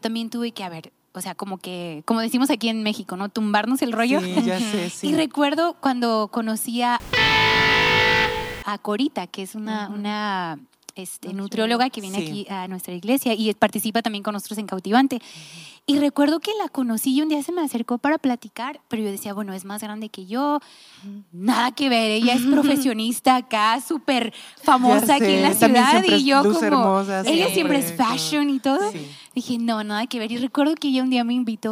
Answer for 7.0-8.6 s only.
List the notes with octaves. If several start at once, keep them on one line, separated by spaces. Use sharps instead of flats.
A4 B4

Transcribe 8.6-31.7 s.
a Corita, que es una, una este, nutrióloga que viene aquí a nuestra iglesia y participa también con nosotros en Cautivante. Y recuerdo que la conocí y un día se me acercó para platicar, pero yo decía, bueno, es más grande que yo, nada que ver, ella es profesionista acá, súper famosa aquí en la ciudad y yo como, ella siempre es fashion y todo. Dije, no, nada que ver. Y recuerdo que ella un día me invitó,